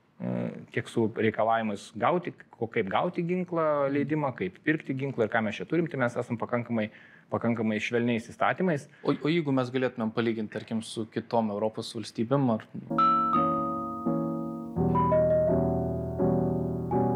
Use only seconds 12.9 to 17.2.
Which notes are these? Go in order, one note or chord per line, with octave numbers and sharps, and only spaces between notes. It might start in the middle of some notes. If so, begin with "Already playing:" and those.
Already playing: E3 A#3 C#4
E6
E3 A#3 C#4 D#6
E3 A#3 C#4
E2 B2 G3 C#4
B5
D#5
D#5
E2 B2 G3 C#4 E5
E2 B2 G3 C#4
B2 G3 C#4 G#5